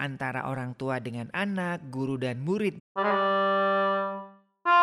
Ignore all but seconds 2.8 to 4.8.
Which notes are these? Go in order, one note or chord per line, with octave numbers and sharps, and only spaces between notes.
G3
G#3
G3
F4